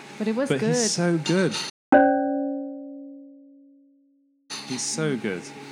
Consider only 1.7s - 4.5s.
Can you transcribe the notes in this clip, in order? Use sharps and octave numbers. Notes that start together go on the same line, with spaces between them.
C#4 C5 D5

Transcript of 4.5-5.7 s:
He's so good.